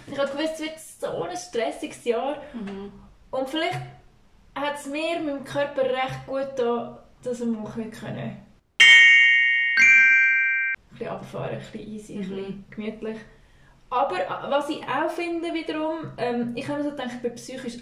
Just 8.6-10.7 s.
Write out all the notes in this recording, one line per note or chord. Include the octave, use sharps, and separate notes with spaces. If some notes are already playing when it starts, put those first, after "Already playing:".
A#6 C7 C#7 F7 G7
G6 C7 D7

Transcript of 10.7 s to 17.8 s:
bisschen runterfahren, ein bisschen easy, ein bisschen gemütlich. Aber äh, was ich auch finde wiederum, ähm, ich habe so gedacht, ich bin psychisch